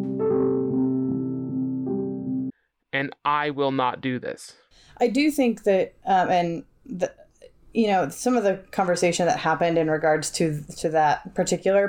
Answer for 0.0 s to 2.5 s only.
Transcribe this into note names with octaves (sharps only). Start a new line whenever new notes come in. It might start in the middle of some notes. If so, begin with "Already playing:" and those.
Already playing: C3 G3
A4
C3 G4
C3
E3
C3
G3 G4
C3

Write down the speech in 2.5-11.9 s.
and I will not do this. I do think that, um, and the, you know, some of the conversation that happened in regards to to that particular